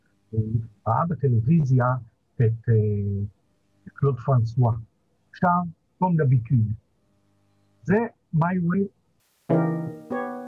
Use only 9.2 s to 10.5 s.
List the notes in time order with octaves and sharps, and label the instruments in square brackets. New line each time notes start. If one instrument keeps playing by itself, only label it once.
[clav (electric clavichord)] C#3 E3 [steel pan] A#3 D#4 G4 A#4
[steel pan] B3 G4 C#5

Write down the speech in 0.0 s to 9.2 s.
הוא ראה בטלוויזיה את אה, קלוד פרנסואה. שר קום דביקיוד. זה My Way